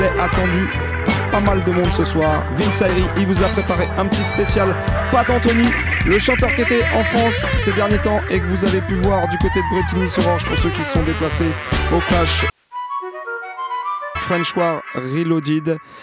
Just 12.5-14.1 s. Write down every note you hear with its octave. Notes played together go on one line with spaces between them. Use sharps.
B5
C#6
F#4
D#5
A#4
F#5
C6
B5
D6
D5